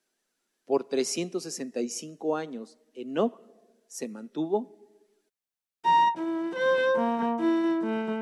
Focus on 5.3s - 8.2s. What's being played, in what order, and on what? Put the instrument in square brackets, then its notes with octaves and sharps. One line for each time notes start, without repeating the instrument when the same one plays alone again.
[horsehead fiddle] A#5
E4
C5
A#3
E4
A3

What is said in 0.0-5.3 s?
por 365 años, Enoch se mantuvo